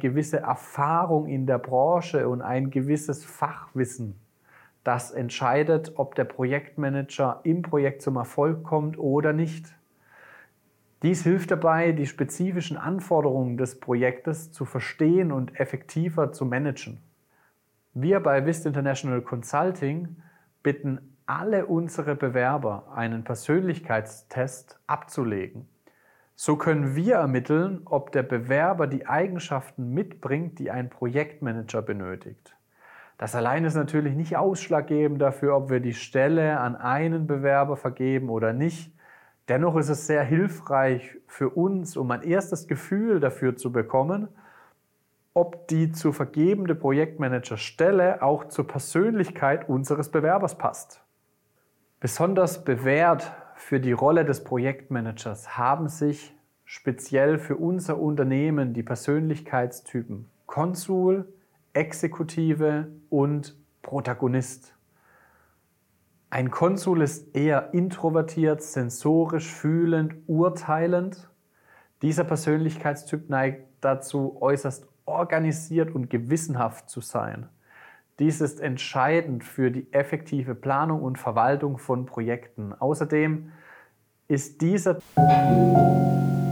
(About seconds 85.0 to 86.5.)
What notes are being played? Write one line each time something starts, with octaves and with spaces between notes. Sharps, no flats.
C#3 F#5
F#3 A#3 F4
C#3 F5